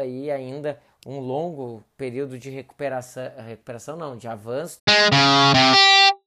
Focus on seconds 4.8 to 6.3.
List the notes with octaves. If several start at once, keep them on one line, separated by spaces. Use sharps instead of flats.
G#3
C#3
C3
G4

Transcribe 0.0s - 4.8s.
aí ainda um longo período de recuperação, recuperação não, de avanço